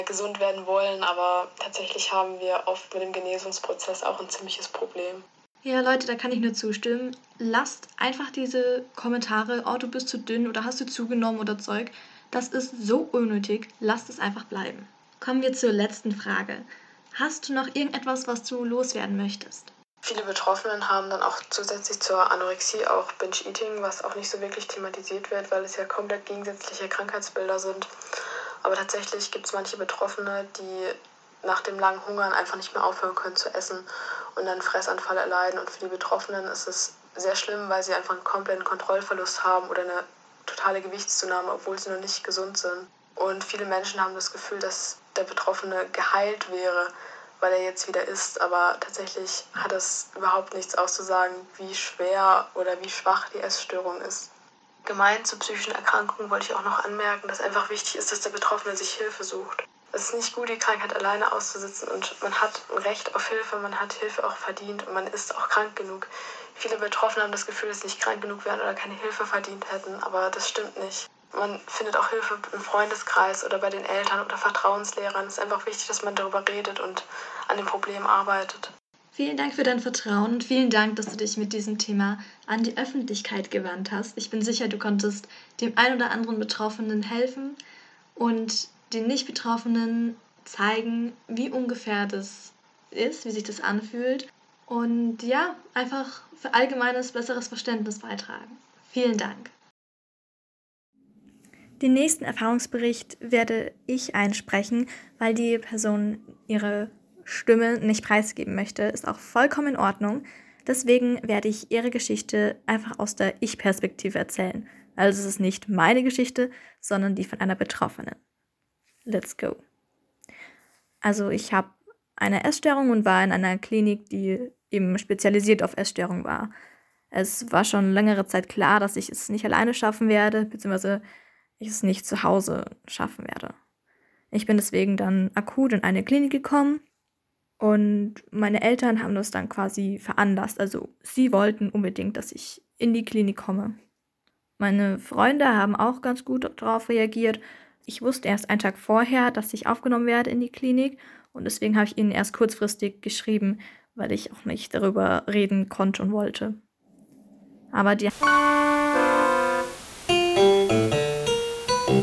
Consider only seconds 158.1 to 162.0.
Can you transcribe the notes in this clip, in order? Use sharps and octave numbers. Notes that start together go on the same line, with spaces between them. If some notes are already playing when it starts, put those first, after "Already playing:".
D4 C#6 F#6
B3 F4 C5
F4
G3
A2
D3
A#4
B4
C2